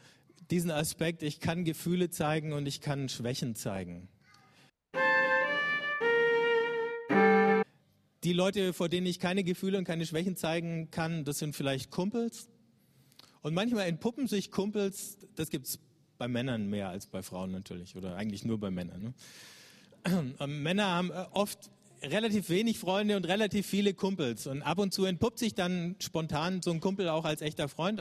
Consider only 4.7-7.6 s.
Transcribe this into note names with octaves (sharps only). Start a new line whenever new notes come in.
C5 A5
D5
A#4
G3 A4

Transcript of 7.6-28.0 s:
Die Leute, vor denen ich keine Gefühle und keine Schwächen zeigen kann, das sind vielleicht Kumpels, und manchmal entpuppen sich Kumpels, das gibt's bei Männern mehr als bei Frauen natürlich, oder eigentlich nur bei Männern. Ne? Männer haben äh, oft relativ wenig Freunde und relativ viele Kumpels. Und ab und zu entpuppt sich dann spontan so ein Kumpel auch als echter Freund,